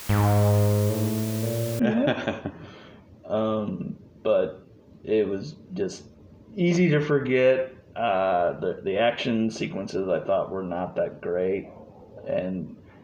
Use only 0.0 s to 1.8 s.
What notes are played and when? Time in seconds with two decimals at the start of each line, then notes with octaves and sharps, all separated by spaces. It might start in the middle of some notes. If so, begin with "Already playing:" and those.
0.09 G#2
0.89 A2
1.43 A#2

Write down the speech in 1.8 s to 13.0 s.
yeah. um, but it was just easy to forget. Uh, the the action sequences I thought were not that great, and